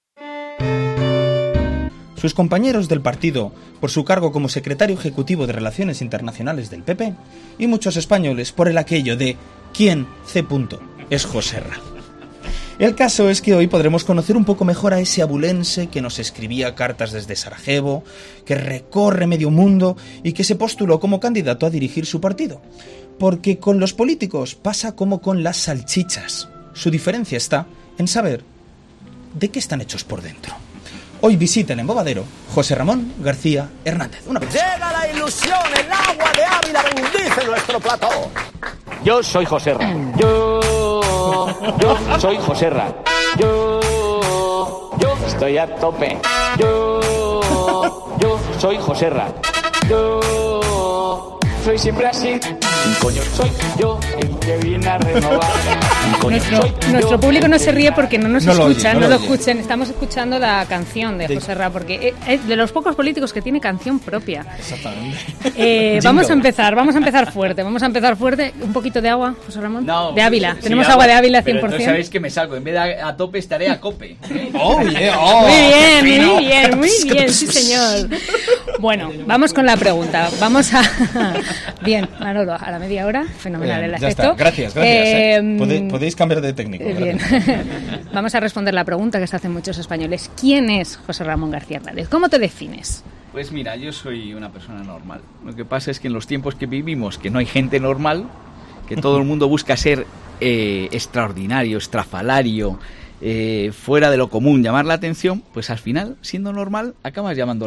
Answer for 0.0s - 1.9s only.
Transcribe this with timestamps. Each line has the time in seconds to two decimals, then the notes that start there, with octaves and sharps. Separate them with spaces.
0.19 D4
0.60 C3 A4 D#5
0.97 C3 F#4 D5
1.54 C#2 A#2 C4 D#4